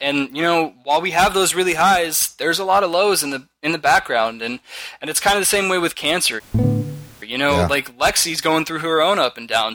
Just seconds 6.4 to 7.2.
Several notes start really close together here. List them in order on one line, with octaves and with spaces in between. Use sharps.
A2 B3 D3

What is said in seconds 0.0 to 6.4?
And you know, while we have those really highs, there's a lot of lows in the in the background, and and it's kind of the same way with cancer.